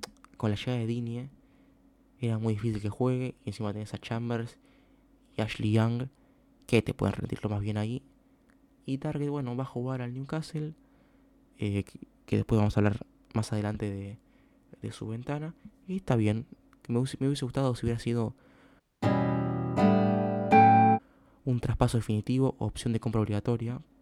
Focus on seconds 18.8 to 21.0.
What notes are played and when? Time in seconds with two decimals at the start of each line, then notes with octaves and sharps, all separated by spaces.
19.02 E2 B2 G3 C#4 E4
19.77 A2 G3 B3 D4 E5
20.51 A2 F#3 A3 C#4 E4 G5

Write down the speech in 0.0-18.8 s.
con la llegada de Dinie era muy difícil que juegue y encima tenés a Chambers y Ashley Young que te pueden rendirlo más bien ahí. Y Target, bueno, va a jugar al Newcastle eh, que, después vamos a hablar más adelante de, su ventana. Y está bien, me, me, hubiese gustado si hubiera sido